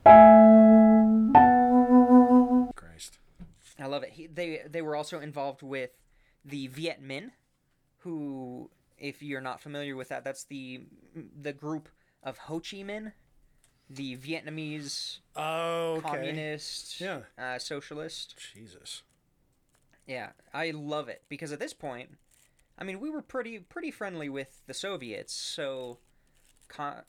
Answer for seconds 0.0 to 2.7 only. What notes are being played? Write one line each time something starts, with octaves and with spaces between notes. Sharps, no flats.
A3 E5 G#5
C#4
B3 F#5 A5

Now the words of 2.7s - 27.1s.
Christ. I love it. He, they they were also involved with the Viet Minh, who, if you're not familiar with that, that's the the group of Ho Chi Minh, the Vietnamese Oh, okay. communist, Yeah. uh, socialist. Jesus. Yeah, I love it because at this point, I mean, we were pretty pretty friendly with the Soviets, so co-